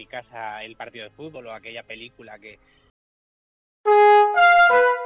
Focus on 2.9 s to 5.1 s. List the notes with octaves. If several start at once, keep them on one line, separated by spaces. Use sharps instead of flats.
G#4
F5
B4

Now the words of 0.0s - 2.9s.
mi casa el partido de fútbol o aquella película que,